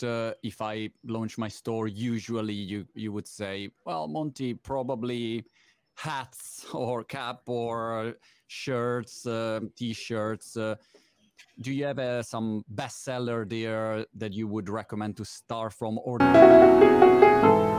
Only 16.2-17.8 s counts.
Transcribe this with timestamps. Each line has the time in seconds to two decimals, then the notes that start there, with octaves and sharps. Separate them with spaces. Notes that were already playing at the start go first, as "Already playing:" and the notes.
Already playing: E2 B2 F#3 C#4
16.34 E4
16.42 F#4
16.51 E4
16.62 F#4
16.81 G#4
17.02 F#4
17.22 G#4
17.42 G#2 E3 A4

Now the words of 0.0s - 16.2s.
Uh, if I launch my store, usually you you would say, well, Monty probably hats or cap or shirts, uh, t-shirts. Uh, do you have uh, some bestseller there that you would recommend to start from or